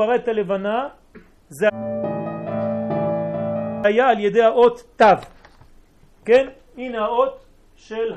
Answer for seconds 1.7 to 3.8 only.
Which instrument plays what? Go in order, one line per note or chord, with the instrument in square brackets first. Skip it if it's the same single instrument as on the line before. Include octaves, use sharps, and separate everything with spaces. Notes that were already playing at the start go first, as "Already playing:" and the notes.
Already playing: [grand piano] A2 D5
D5
E3 D#5
D#5
A2 D5 E5
E3 D5 E5
A2 D5 E5
D#5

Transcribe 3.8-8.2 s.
היה על ידי האות תו. כן? הנה האות של